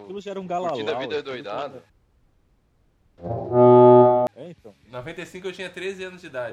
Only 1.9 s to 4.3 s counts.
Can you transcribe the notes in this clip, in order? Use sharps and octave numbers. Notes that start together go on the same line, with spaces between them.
F2
A#2
C3
F#2
B2